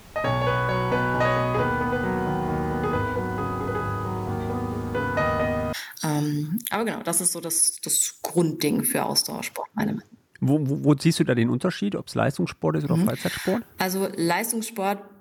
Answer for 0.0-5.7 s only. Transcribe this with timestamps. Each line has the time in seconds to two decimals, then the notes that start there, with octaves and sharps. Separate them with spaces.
0.16 D#5
0.24 B1 C#5
0.41 C#5
0.47 B3 B4
0.69 F#3 C#5
0.91 B2 B4
1.14 B1
1.20 D#5
1.25 C#5
1.36 B3
1.54 G#4
1.58 D#2 B4
1.81 B3
1.92 B4
2.03 F#3
2.26 D#3
2.48 D#2
2.71 B3
2.83 G#4
2.93 G#1 B4
3.16 F#3 B4
3.38 C#3 G#4
3.60 F#2 G#4
3.68 B4
3.75 G#4
3.83 G#1
4.05 F#3
4.27 D#2
4.50 B3
4.72 G#3
4.95 C#3 B4
5.17 D#2 D#5
5.39 B3 D#5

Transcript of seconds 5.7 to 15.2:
Ähm, aber genau, das ist so das, das Grundding für Ausdauersport, meiner Meinung. Wo, wo, wo siehst du da den Unterschied, ob es Leistungssport ist oder mhm. Freizeitsport? Also Leistungssport